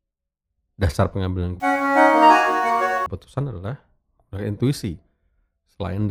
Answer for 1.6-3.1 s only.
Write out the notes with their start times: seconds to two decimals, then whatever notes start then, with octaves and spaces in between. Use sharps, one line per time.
1.62 C#4 F#5
1.79 C#4
1.95 D#4 F#5
2.13 A#3
2.22 A#5
2.29 F#4 G#5
2.47 F#4
2.64 A#3 F#5
2.80 F#4 C#5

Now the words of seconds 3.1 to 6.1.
keputusan adalah intuisi, selain